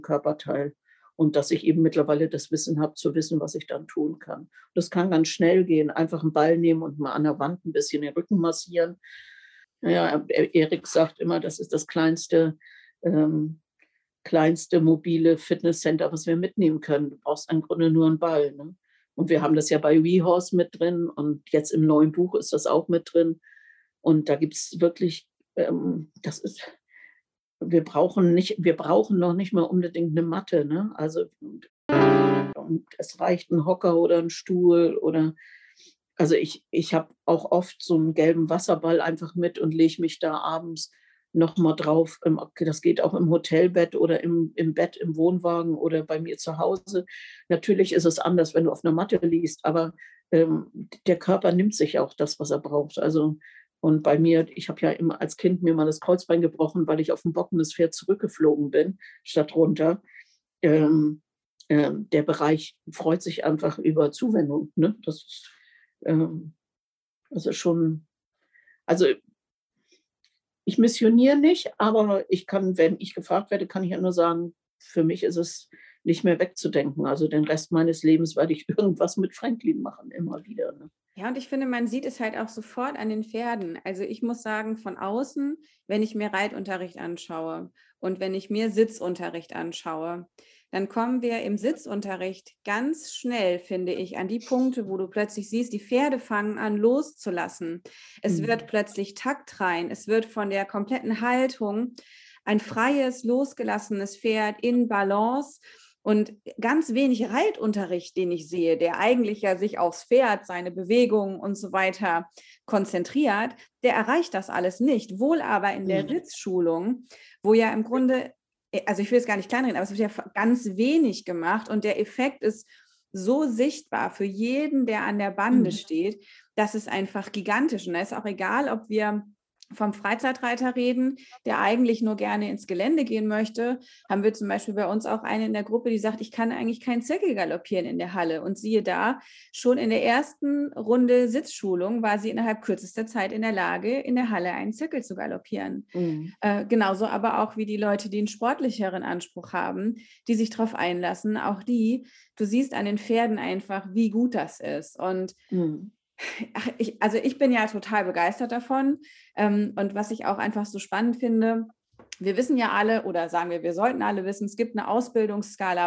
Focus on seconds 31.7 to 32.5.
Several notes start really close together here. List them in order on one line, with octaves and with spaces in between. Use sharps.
D4 C#3 E4 G3 G4